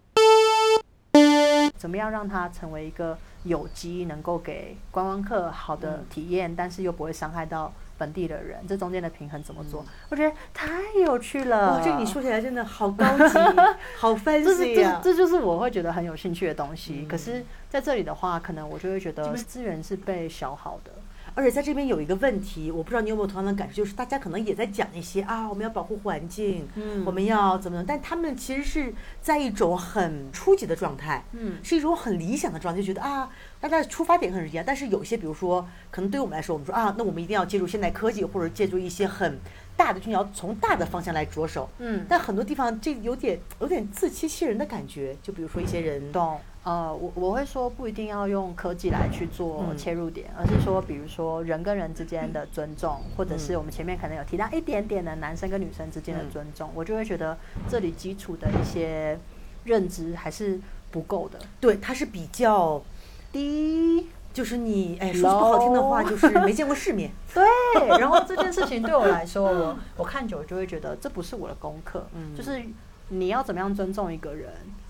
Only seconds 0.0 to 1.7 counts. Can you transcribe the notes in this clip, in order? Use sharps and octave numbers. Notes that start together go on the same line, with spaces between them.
A4
D4